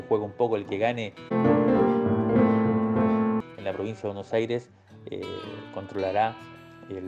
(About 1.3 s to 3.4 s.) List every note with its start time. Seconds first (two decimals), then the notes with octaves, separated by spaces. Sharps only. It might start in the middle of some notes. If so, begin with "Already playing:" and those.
Already playing: C3 F3 A3 C4
1.44 A#2 A#3 D4
1.68 C4
1.75 G3 A#3
2.06 A2
2.29 A#3
2.35 A#2 A3 C4
2.65 A#2
2.95 A#2 A3 C4